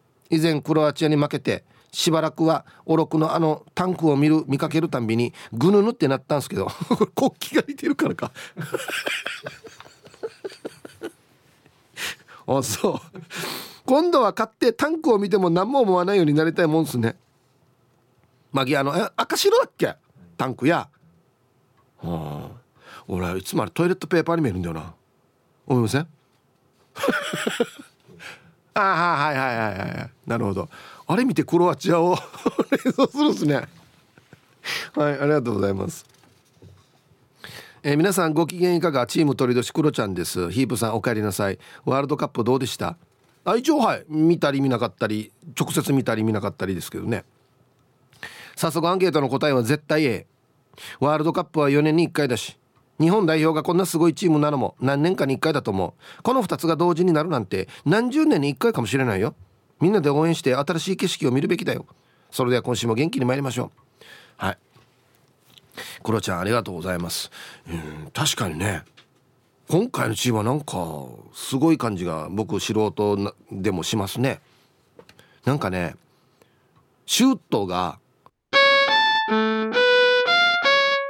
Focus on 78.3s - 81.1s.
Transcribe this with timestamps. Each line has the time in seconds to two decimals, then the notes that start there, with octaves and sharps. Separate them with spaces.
78.53 C#5
78.90 A5
79.29 A3
79.73 B4
80.27 F5
80.64 C#5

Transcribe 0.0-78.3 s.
以前クロアチアに負けてしばらくはおろくのあのタンクを見る見かけるたんびにぐぬぬってなったんですけど国旗が似てるからか。あそう。今度は買ってタンクを見ても何も思わないようになりたいもんすね。マギあの赤白だっけ？タンクや。はあ。俺いつもあれトイレットペーパーに見えるんだよな。思いません？あはいはいはいはいはい。なるほど。あれ見てクロアチアを連想するんすね。はいありがとうございます。えー、皆さんご機嫌いかが？チーム鳥年クロちゃんです。ヒープさんお帰りなさい。ワールドカップどうでした？あ一応はい。見たり見なかったり直接見たり見なかったりですけどね。早速アンケートの答えは絶対 A ワールドカップは4年に1回だし 日本代表がこんなすごいチームなのも何年かに1回だと思う。この2つが同時になるなんて何十年に1回かもしれないよ。みんなで応援して新しい景色を見るべきだよ。それでは今週も元気に参りましょう。はい。クロちゃんありがとうございます。うん確かにね。今回のチームはなんかすごい感じが僕素人でもしますね。なんかねシュートが